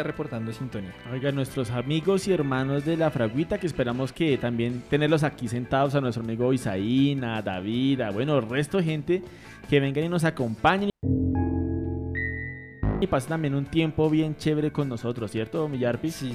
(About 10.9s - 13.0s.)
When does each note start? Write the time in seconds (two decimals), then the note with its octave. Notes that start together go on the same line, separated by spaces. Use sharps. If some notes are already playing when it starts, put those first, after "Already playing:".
11.03 F1 F#2
11.35 E4 F4 G#5
12.15 A#6 B6
12.83 G#1